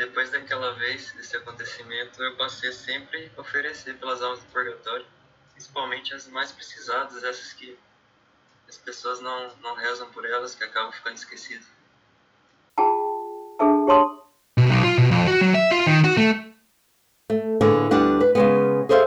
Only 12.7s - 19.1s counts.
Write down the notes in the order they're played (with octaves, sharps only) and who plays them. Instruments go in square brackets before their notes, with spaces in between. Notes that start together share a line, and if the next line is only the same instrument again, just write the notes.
[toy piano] F4 G#4 F#5 G5 A5
D4 G#4 A4 E5 A5
G4 C#5 A5 C6 D#6
[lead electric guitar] B2
B1
F4
B2
F2
F#4
F#3
E5
F4
D#3
F#4
A3
[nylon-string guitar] A3
A2 D3 A#3 B3 G#4
D2 G3 B3 D4 F#5
B4
C#3 G#3 B3
G#4 A4 C5 C#5 E5 F5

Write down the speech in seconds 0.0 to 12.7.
Depois daquela vez, desse acontecimento, eu passei a sempre oferecer pelas almas do purgatório, principalmente as mais precisadas, essas que as pessoas não, não rezam por elas, que acabam ficando esquecidas.